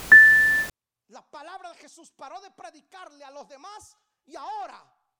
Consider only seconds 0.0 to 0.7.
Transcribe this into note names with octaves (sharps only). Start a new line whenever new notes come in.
A6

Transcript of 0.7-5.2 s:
la palabra de Jesús paró de predicarle a los demás y ahora